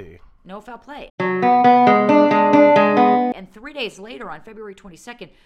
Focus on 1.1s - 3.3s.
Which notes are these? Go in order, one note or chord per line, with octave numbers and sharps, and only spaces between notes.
F#3
B3
B3
G#3
D4
G#3
D4
G#3
B3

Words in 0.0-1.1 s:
play. No foul play.